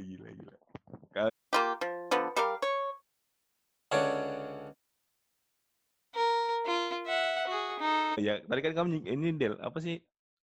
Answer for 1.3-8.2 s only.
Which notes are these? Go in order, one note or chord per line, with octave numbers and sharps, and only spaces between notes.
A#3 F4 G4
F3
D3 F3 B3
G3 G4 A#4 F5
C#5
C#2 D3 C#4 D4
A#4
F4
E5 F#5
F#4 G#4
D#4 A4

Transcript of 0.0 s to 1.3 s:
gila, gila. Kalau